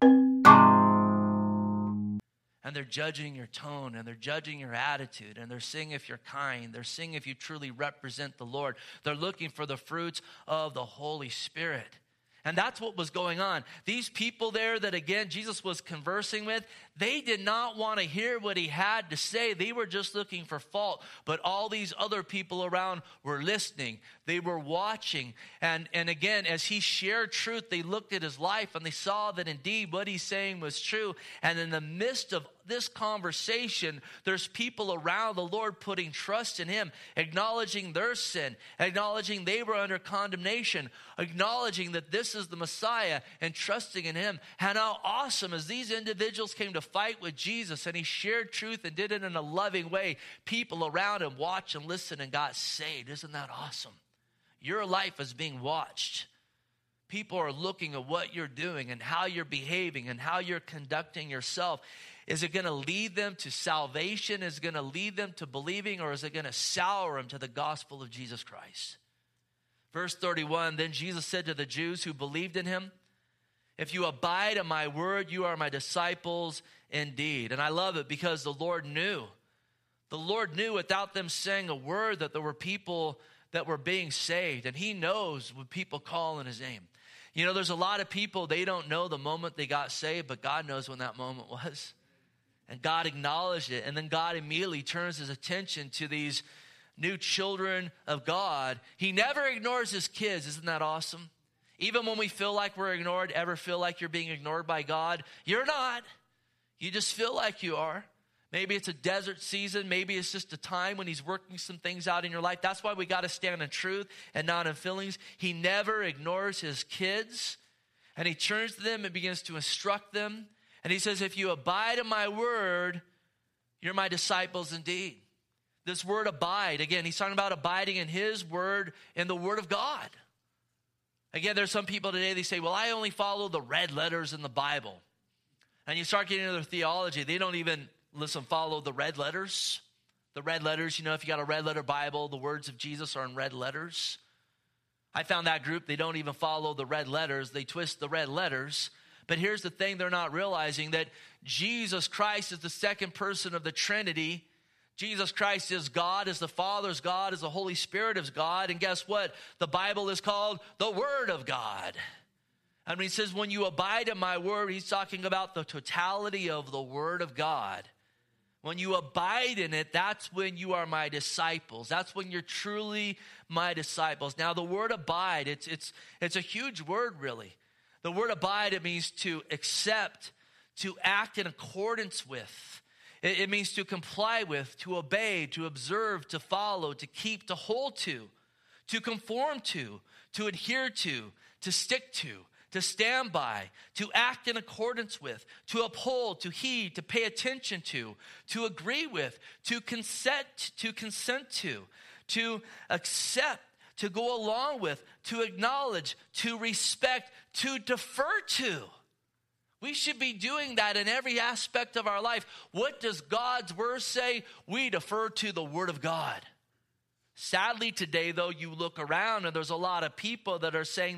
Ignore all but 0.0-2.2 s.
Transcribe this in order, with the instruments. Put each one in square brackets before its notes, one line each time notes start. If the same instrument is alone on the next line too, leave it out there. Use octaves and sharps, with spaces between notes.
[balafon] C4 B4
[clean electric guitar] G#2 [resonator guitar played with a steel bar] C3 F3 G#3 [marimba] C#6 D6 F#6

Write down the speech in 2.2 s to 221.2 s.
And they're judging your tone and they're judging your attitude and they're seeing if you're kind. They're seeing if you truly represent the Lord. They're looking for the fruits of the Holy Spirit. And that's what was going on. These people there that again Jesus was conversing with, they did not want to hear what he had to say. They were just looking for fault. But all these other people around were listening. They were watching. And, and again, as he shared truth, they looked at his life and they saw that indeed what he's saying was true. And in the midst of this conversation, there's people around the Lord putting trust in Him, acknowledging their sin, acknowledging they were under condemnation, acknowledging that this is the Messiah, and trusting in Him. And how awesome as these individuals came to fight with Jesus and He shared truth and did it in a loving way, people around Him watched and listened and got saved. Isn't that awesome? Your life is being watched. People are looking at what you're doing and how you're behaving and how you're conducting yourself. Is it going to lead them to salvation? Is it going to lead them to believing? Or is it going to sour them to the gospel of Jesus Christ? Verse 31 Then Jesus said to the Jews who believed in him, If you abide in my word, you are my disciples indeed. And I love it because the Lord knew. The Lord knew without them saying a word that there were people that were being saved. And he knows when people call in his name. You know, there's a lot of people, they don't know the moment they got saved, but God knows when that moment was. And God acknowledged it. And then God immediately turns his attention to these new children of God. He never ignores his kids. Isn't that awesome? Even when we feel like we're ignored, ever feel like you're being ignored by God? You're not. You just feel like you are. Maybe it's a desert season. Maybe it's just a time when he's working some things out in your life. That's why we got to stand in truth and not in feelings. He never ignores his kids and he turns to them and begins to instruct them. And he says, If you abide in my word, you're my disciples indeed. This word abide, again, he's talking about abiding in his word in the word of God. Again, there's some people today, they say, Well, I only follow the red letters in the Bible. And you start getting into their theology, they don't even, listen, follow the red letters. The red letters, you know, if you got a red letter Bible, the words of Jesus are in red letters. I found that group, they don't even follow the red letters, they twist the red letters. But here's the thing they're not realizing that Jesus Christ is the second person of the Trinity. Jesus Christ is God, is the Father's God, is the Holy Spirit is God. And guess what? The Bible is called the Word of God. And he says, when you abide in my word, he's talking about the totality of the Word of God. When you abide in it, that's when you are my disciples. That's when you're truly my disciples. Now, the word abide, it's, it's, it's a huge word, really. The word abide, it means to accept, to act in accordance with. It, it means to comply with, to obey, to observe, to follow, to keep, to hold to, to conform to, to adhere to, to stick to to stand by, to act in accordance with, to uphold, to heed, to pay attention to, to agree with, to consent, to consent to, to accept, to go along with, to acknowledge, to respect, to defer to. We should be doing that in every aspect of our life. What does God's word say? We defer to the word of God. Sadly, today, though, you look around and there's a lot of people that are saying